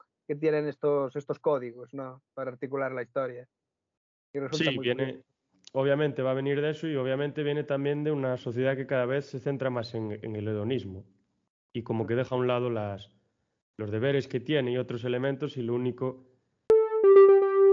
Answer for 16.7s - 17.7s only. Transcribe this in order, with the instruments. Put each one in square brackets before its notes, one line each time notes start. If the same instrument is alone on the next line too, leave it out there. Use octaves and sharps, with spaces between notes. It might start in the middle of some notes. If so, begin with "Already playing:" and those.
Already playing: [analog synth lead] A4
G4
G4
G4
G4